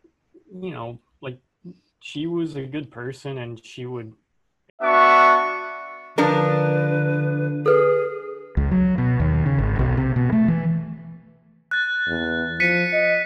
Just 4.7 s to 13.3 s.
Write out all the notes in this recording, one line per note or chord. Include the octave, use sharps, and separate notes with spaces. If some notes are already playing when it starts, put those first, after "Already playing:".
B3 D4 F#4 E5 C#6
D3 F3 D4 A#4 B4
G#4 A4 B4
C#2
F#3
B2
D#2
C#3
G#1
B1
C3
B2
A3
E3
F#6 A6
E2
F3 B6 C#7 D#7
D#5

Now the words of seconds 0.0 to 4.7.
You know like she was a good person and she would